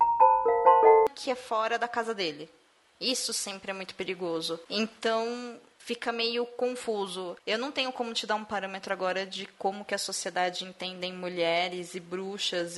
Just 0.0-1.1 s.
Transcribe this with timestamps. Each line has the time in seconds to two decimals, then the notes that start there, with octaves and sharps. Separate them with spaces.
0.01 A#5
0.20 C5 A5 B5
0.46 A#4 F5
0.65 C5 F5 A5 C6
0.83 A4 D#5 F#5 A5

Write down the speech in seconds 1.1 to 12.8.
que é fora da casa dele. Isso sempre é muito perigoso. Então, fica meio confuso. Eu não tenho como te dar um parâmetro agora de como que a sociedade entende mulheres e bruxas